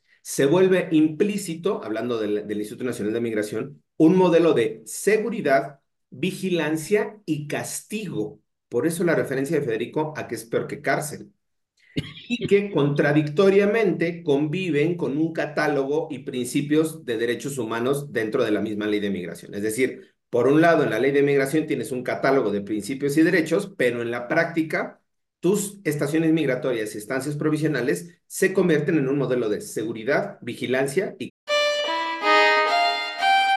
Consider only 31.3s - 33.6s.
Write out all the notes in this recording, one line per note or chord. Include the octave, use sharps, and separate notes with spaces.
D5
E4
D#4 G#4
F5
G5